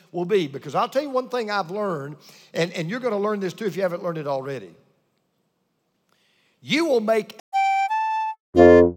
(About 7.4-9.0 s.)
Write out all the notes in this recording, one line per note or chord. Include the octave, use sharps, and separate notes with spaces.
G5
A5
F2 F4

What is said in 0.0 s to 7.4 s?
will be. Because I'll tell you one thing I've learned, and, and you're going to learn this too if you haven't learned it already. You will make